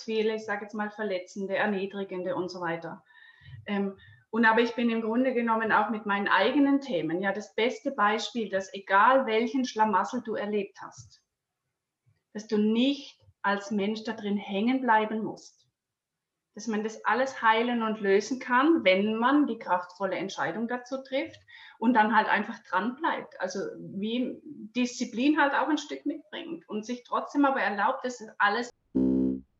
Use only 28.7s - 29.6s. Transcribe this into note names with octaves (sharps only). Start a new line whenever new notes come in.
C2